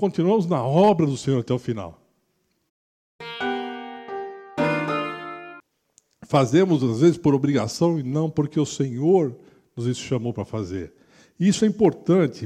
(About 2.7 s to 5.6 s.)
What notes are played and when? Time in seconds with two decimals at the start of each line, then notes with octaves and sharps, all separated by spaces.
3.20 A#3
3.40 B3 G4 F#5
4.08 G4
4.58 D#3 A#3 D4 F4 B4
4.88 F4 A4 D#6 E6